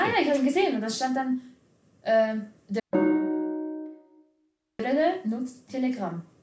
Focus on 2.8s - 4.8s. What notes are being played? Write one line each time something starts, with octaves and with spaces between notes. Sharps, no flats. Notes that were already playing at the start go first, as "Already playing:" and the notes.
D#4 F#4 C#5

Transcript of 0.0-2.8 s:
Ja, ja, ich habe gesehen und da stand dann, äh,